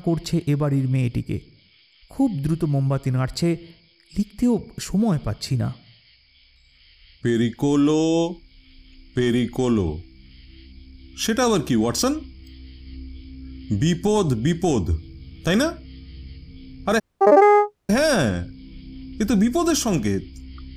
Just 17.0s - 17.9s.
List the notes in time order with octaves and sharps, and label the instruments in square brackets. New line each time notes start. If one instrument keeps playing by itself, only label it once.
[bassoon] G4
G#3
D4
G4
G#4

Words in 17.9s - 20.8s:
হ্যাঁ এ তো বিপদের সংকেত।